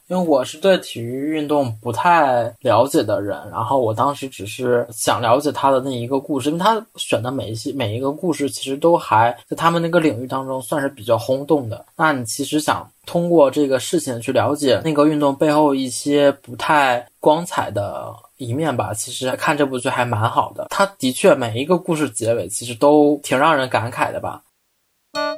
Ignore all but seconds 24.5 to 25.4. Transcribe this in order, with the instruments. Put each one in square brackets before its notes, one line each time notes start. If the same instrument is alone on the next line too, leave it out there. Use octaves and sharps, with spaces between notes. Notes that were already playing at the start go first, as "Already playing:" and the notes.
[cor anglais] D4 [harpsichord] D#5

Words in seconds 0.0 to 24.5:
因为我是对体育运动不太了解的人，然后我当时只是想了解他的那一个故事，因为他选的每一些每一个故事其实都还在他们那个领域当中算是比较轰动的。那你其实想通过这个事情去了解那个运动背后一些不太光彩的一面吧，其实看这部剧还蛮好的。它的确每一个故事结尾其实都挺让人感慨的吧。